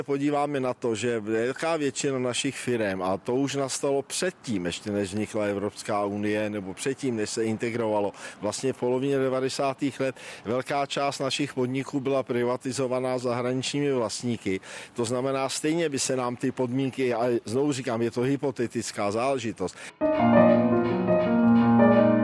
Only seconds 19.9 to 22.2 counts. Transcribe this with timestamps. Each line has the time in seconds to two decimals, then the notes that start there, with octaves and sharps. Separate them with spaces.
20.01 D4 D#5
20.19 A#2 F5
20.33 D5
20.36 F3 D#5
20.54 B3
20.72 F4
20.90 F#3
21.08 F3 D#5
21.26 A#3
21.43 A#2
21.61 A#2
21.79 G#3 D5
21.97 D#4